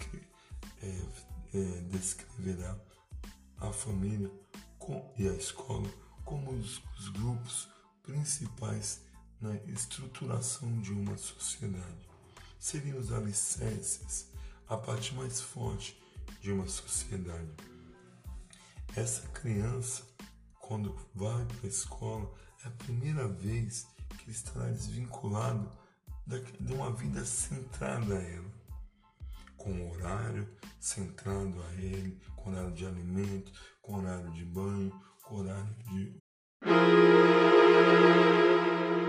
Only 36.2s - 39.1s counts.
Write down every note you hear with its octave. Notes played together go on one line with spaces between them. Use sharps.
F3 E4 G#4 A#4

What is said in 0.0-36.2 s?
é, é, descreverá a família com, e a escola como os, os grupos principais na estruturação de uma sociedade seriam os alicerces, a parte mais forte de uma sociedade. Essa criança, quando vai para a escola, é a primeira vez que estará desvinculado de uma vida centrada a ela, com horário centrado a ele, com horário de alimento, com horário de banho, com horário de